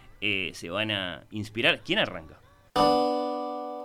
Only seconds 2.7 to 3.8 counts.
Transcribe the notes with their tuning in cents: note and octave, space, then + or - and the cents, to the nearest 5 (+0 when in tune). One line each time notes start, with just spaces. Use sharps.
B3 +0 D4 +0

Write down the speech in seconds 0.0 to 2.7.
eh, se van a inspirar. ¿Quién arranca?